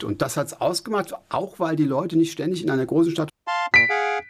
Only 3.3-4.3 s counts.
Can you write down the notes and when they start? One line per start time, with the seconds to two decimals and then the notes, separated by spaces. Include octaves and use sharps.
3.48 F5 A5 C6
3.74 A#2 B6 D7
3.90 G#4 F5 F#5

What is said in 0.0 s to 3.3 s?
Und das hat es ausgemacht, auch weil die Leute nicht ständig in einer großen Stadt